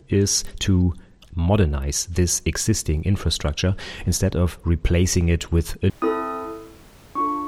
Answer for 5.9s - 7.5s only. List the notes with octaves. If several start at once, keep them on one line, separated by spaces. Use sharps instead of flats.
C4 E4 A4 D#6
D4 F4 A4 C#6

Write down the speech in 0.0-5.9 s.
is to modernize this existing infrastructure instead of replacing it with a